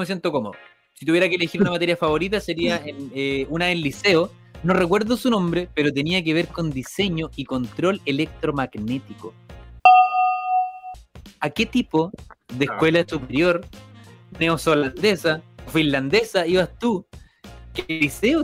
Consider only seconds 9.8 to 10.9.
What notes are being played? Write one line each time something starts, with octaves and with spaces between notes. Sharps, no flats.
F#5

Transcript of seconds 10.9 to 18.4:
¿A qué tipo de escuela superior, neozelandesa, finlandesa ibas tú? ¿Qué liceo